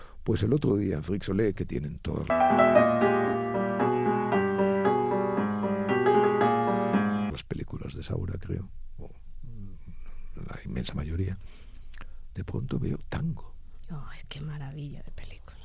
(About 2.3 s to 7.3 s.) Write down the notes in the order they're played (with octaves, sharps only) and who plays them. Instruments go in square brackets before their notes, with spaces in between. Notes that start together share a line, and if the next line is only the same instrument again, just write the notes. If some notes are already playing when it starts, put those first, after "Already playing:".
Already playing: [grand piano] E2 E5
G5
B2 G#3
E5
A#2 D#5
G#3 G4
A#2
G3
B2 G#4
G#3
G2 G4
G3
B2 G#4
G3
G#2
G3
B2 G4
G#4
G#3
G#4
A#2 G#4
G3
G#2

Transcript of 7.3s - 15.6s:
las películas de Saura, creo, o la inmensa mayoría, de pronto veo tango. ¡Ay, qué maravilla de película!